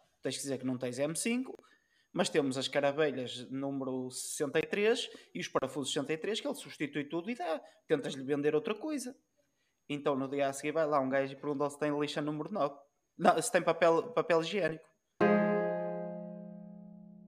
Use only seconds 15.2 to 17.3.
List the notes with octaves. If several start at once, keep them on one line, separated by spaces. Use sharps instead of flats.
F3 G#3 G#4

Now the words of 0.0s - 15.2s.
tens que dizer que não tens M5, mas temos as caravelhas número 63 e os parafusos 63 que ele substitui tudo e dá, tentas-lhe vender outra coisa. Então no dia a seguir vai lá um gajo e pergunta se tem lixa número 9. Não, se tem papel, papel higiênico.